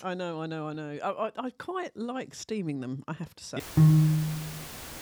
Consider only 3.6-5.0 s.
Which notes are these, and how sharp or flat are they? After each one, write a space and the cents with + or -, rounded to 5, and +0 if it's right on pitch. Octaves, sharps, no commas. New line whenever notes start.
D#3 -5